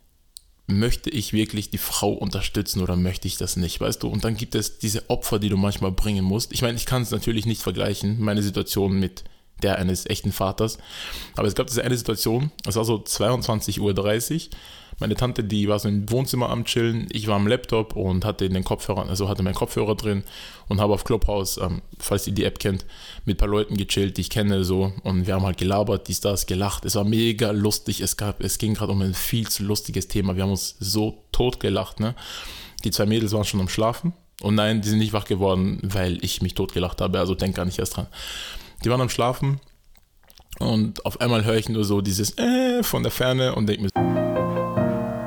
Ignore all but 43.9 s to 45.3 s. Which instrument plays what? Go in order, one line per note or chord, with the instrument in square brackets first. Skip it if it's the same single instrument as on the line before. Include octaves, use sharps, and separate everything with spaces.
[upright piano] A#1 A#2 F3 C4 D#4 G5
D#5
A#1 A#2 F3 C5
C5
C2 A#2 A#3 D#5